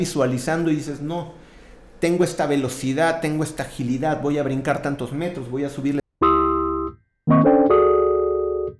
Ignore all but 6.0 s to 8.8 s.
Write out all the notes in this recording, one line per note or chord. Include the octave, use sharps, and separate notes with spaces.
C#2 E4 G4 C6 D#6 E6
D#3 A#3 C4 D#5 C#6
C#4 D4 A4 C5 D5 G5
C#2 F#4 G#4 A4 D5 D#6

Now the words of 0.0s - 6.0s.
visualizando y dices, no, tengo esta velocidad, tengo esta agilidad, voy a brincar tantos metros, voy a subir la